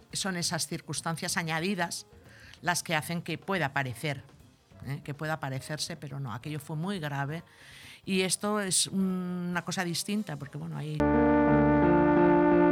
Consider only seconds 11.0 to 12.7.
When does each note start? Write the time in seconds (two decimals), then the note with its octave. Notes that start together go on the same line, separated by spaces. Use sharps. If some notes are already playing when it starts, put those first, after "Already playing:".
Already playing: D2 D4
11.13 A#3
11.47 D2
11.82 F3
12.16 F3
12.51 F3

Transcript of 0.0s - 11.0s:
son esas circunstancias añadidas las que hacen que pueda parecer, ¿eh? que pueda parecerse, pero no, aquello fue muy grave. Y esto es una cosa distinta, porque bueno, ahí